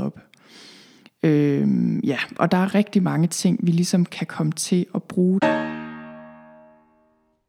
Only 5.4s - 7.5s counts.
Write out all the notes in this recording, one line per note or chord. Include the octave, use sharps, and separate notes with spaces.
D#2 D#4 C#5 D#5 A5